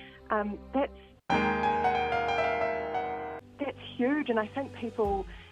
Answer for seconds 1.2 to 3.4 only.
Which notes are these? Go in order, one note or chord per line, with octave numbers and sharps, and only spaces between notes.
D#2 D#3 G#3 G5
G#5
F#5
G5
F5
G5
E5
F5
E5
F#5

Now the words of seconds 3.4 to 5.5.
that's huge. And I think people